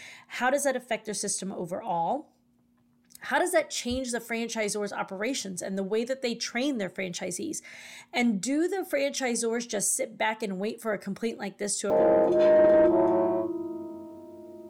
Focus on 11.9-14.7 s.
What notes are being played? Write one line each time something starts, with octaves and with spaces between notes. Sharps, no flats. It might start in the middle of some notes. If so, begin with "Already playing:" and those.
Already playing: F#2 C#3 F3 G#3 C4 D#4
E4
G2 D#3 G#3 F4
E4
D#4
E4
A2 F#3 A3 F4